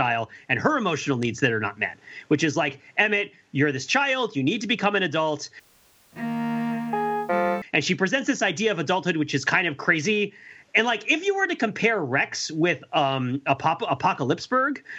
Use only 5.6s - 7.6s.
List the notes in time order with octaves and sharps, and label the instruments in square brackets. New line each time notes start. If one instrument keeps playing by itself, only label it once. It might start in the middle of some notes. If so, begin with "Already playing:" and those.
[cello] D#3 A#3
[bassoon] G#4
[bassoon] F3 [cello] G3 A4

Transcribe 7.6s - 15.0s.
And she presents this idea of adulthood, which is kind of crazy and like, if you were to compare Rex with um, Apop- Apocalypseburg,